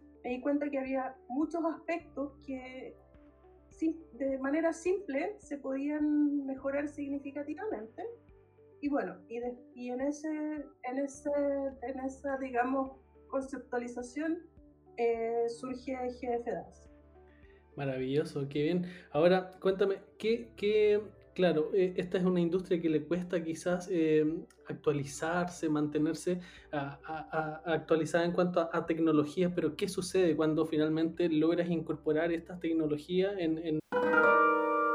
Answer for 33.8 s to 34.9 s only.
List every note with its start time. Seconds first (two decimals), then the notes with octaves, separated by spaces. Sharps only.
33.92 B4
34.03 D#4
34.13 A#4
34.23 D5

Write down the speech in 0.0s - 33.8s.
me di cuenta que había muchos aspectos que de manera simple se podían mejorar significativamente. Y bueno, y, en, ese, en, ese, en esa, digamos, conceptualización eh, surge GFDAS. Maravilloso, qué bien. Ahora, cuéntame, ¿qué, qué Claro, eh, esta es una industria que le cuesta quizás eh, actualizarse, mantenerse actualizada en cuanto a, tecnologías, pero ¿qué sucede cuando finalmente logras incorporar estas tecnologías en,